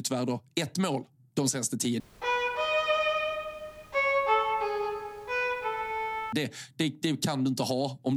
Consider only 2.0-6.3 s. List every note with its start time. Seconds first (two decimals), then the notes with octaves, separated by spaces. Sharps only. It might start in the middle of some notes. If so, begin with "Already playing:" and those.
2.22 B4
2.57 D#5
3.93 C#5
4.27 A4
4.61 G#4
5.28 B4
5.63 A4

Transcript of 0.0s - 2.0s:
tyvärr då ett mål de senaste tio.